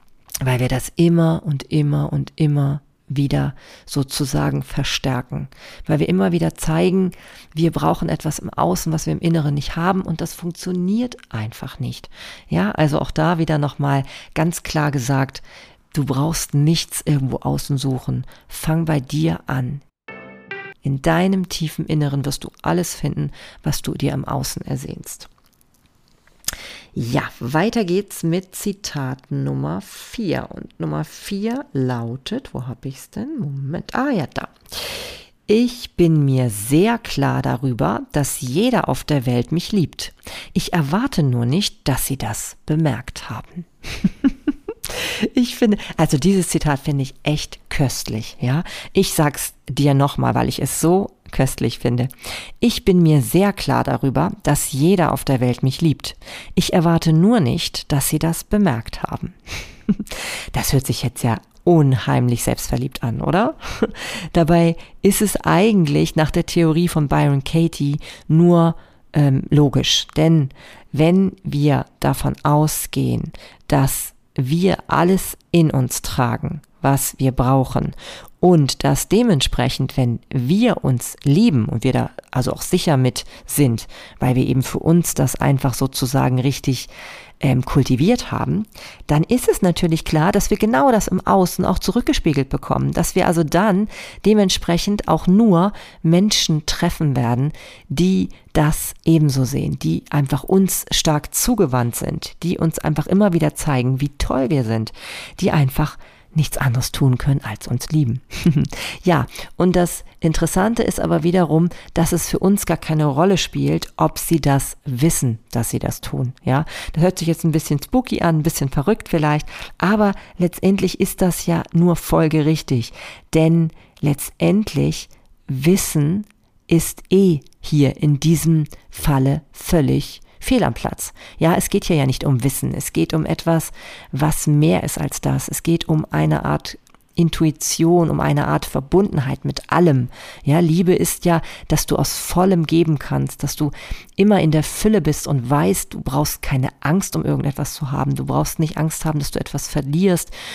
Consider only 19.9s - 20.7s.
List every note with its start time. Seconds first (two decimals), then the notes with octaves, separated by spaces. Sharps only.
20.08 C2 C3 G3 B3 A4
20.51 G4